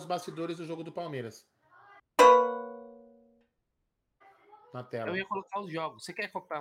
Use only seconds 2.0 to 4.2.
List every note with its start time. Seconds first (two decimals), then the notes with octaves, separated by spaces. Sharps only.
2.19 A#3 B4 C#5 F#5